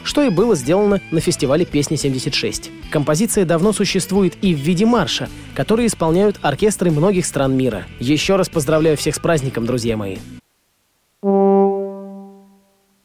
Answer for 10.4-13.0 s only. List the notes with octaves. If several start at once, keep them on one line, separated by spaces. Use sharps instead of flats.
G3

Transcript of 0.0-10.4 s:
что и было сделано на фестивале «Песня-76». Композиция давно существует и в виде марша, который исполняют оркестры многих стран мира. Еще раз поздравляю всех с праздником, друзья мои.